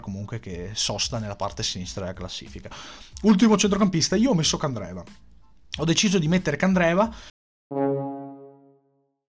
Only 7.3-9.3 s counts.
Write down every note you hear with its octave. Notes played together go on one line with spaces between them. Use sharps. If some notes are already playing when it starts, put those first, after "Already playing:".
C#3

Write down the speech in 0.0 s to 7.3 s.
comunque che sosta nella parte sinistra della classifica. Ultimo centrocampista, io ho messo Candreva ho deciso di mettere Candreva